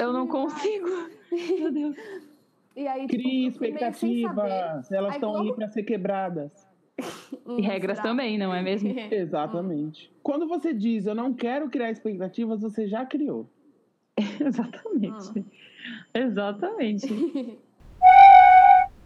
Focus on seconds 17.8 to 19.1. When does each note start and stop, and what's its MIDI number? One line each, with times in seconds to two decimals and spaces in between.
18.04 18.81 78
18.04 18.81 79